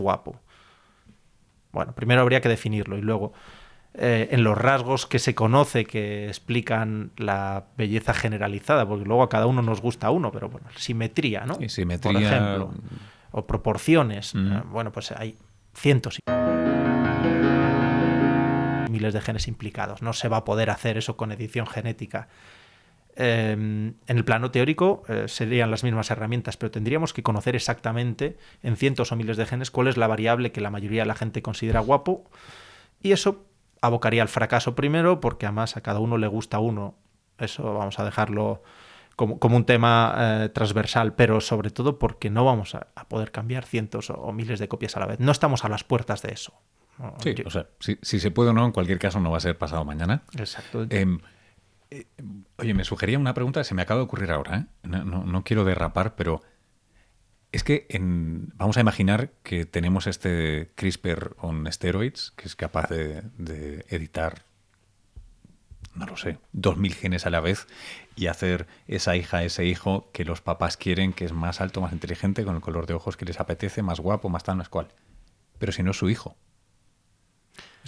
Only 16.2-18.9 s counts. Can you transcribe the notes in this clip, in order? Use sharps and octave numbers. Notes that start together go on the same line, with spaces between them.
E2 D#5
E3
C#3
E2
E2
E3
C#3
E2
E2
E3
C#3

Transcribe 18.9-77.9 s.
y miles de genes implicados. No se va a poder hacer eso con edición genética. Eh, en el plano teórico eh, serían las mismas herramientas, pero tendríamos que conocer exactamente en cientos o miles de genes cuál es la variable que la mayoría de la gente considera guapo y eso abocaría al fracaso primero porque además a cada uno le gusta uno. Eso vamos a dejarlo como, como un tema eh, transversal, pero sobre todo porque no vamos a, a poder cambiar cientos o, o miles de copias a la vez. No estamos a las puertas de eso. ¿no? Sí, Yo- o sea, si, si se puede o no, en cualquier caso no va a ser pasado mañana. Exacto. Em, eh, oye, me sugería una pregunta, se me acaba de ocurrir ahora, ¿eh? no, no- no quiero derrapar, pero es que en- vamos a imaginar que tenemos este CRISPR on steroids, que es capaz de, de editar, no lo sé, 2.000 genes a la vez y hacer esa hija, ese hijo que los papás quieren, que es más alto, más inteligente, con el color de ojos que les apetece, más guapo, más tal, más cual. Pero si no es su hijo. O